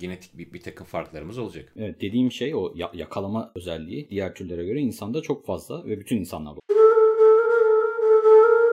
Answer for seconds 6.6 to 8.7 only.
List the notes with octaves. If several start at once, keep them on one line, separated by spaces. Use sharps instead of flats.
G#4
A4
A#4
A4
A4
A#4
A#4
A4
A#4
A4
A4
A#4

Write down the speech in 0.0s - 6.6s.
Genetik bir, bir takım farklarımız olacak. Evet dediğim şey o yakalama özelliği diğer türlere göre insanda çok fazla ve bütün insanlarda